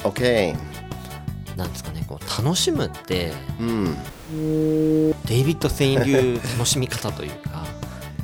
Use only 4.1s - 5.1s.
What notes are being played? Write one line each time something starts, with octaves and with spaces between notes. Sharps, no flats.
D#3